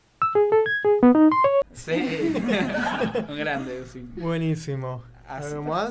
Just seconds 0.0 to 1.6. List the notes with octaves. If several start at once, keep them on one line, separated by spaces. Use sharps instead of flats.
E6
G#4
A4
G#6
G#4
B3
D#4
C6
C#5